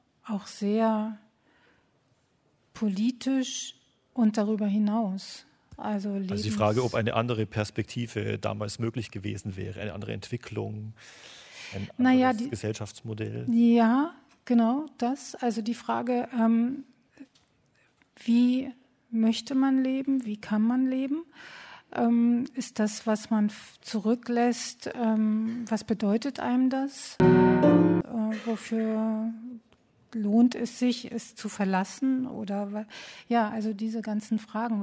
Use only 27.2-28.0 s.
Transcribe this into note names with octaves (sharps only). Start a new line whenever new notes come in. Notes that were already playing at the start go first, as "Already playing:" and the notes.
Already playing: E2 B2 F#3
G#2 F3 D4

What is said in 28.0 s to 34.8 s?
Äh, wofür lohnt es sich, es zu verlassen? Oder ja, also diese ganzen Fragen.